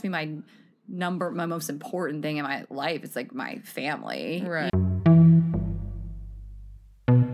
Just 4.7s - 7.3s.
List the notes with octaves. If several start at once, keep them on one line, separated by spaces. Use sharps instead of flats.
F#2
E3
G1
B2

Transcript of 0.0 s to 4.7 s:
me my number, my most important thing in my life, it's like my family, Right.